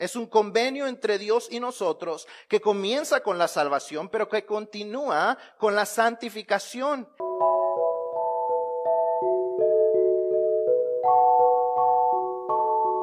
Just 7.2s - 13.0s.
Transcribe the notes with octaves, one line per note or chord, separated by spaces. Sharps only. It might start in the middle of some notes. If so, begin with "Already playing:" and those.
Already playing: F#4 C#5 E5 B5
C#5 E5 G#5 B5
B4
E5 A5
B4
E5 A5
F#4
A4 D#5
F#4
A4 D#5
B4
F#5 A5 C#6
B4
F#5 A5 C#6
F#4
A4 D#5 A5 C#6
F#4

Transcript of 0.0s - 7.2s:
Es un convenio entre Dios y nosotros que comienza con la salvación, pero que continúa con la santificación.